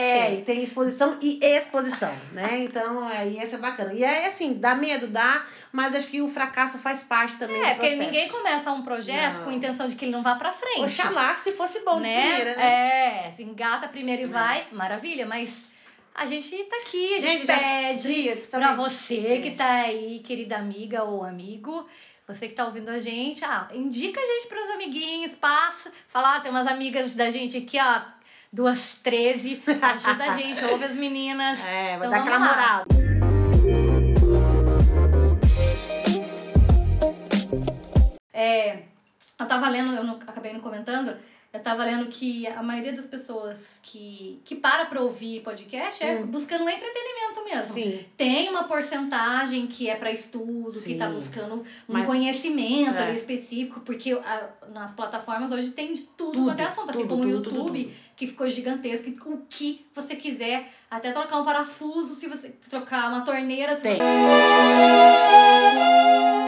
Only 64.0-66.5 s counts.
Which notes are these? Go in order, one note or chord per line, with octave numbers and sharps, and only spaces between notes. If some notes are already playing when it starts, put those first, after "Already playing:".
Already playing: B3 E4 G#4
D5
F5
G#5
C4 G#4 F5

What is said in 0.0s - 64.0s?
É, e tem exposição e exposição, né? Então, aí essa é bacana. E é assim, dá medo, dá, mas acho que o fracasso faz parte também É, do porque processo. ninguém começa um projeto Não. com a intenção de que ele não vá pra frente. Oxalá se fosse bom de né? primeira, né? É, se engata primeiro e vai, maravilha, mas a gente tá aqui, a gente, Gente, já- pede tá pra você É. que tá aí, querida amiga ou amigo, você que tá ouvindo a gente, ah, indica a gente pros amiguinhos, passa, fala, ah, tem umas amigas da gente aqui, ó, duas 13, ajuda a gente, ouve as meninas. É, vai Então dar aquela moral. É, eu tava lendo, eu não, acabei não comentando, eu tava lendo que a maioria das pessoas que, que para pra ouvir podcast é buscando um entretenimento mesmo. Hum. Sim. Tem uma porcentagem que é pra estudo, que Sim. tá buscando um Mas- conhecimento é. específico, porque a- nas plataformas hoje tem de tudo, Tudo, quanto é assunto, assim tudo, como o YouTube, tudo. que ficou gigantesco, o que você quiser, até trocar um parafuso, se você trocar uma torneira, se Tem.